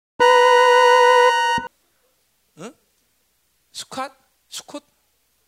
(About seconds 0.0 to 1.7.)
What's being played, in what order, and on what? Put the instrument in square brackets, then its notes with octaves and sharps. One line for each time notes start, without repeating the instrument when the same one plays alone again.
[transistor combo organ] B4 [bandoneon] A#5 F#6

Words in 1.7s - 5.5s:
응? 수컷, 수컷,